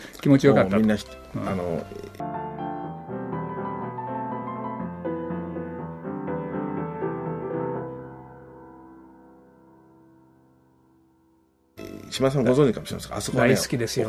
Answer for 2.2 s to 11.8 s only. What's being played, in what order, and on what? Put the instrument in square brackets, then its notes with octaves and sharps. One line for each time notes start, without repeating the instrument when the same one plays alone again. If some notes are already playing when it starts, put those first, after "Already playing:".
Already playing: [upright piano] D2 D3 F3 A3 F5
D2 A5
D3 F3 A3 G5
E2
B2 G3 C4
E2 B5
B5
B2 G3 C4
B5
B2 B5
A5
A3 C4
A5
B2 B5
C6
A3 C4
B5
F2 C5
E3 B3 B4
F2
E3 B3
E2
D3 G3 C4
E2 B4
D3 G3 C4 A4
E2 A4
A4
C3 E3 B3 G4
E2 A4
G4
C3 E3 B3
A4
C2 B4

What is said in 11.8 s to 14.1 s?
島さんご存知かもしれないですがあそこは、ね、大好きですよ。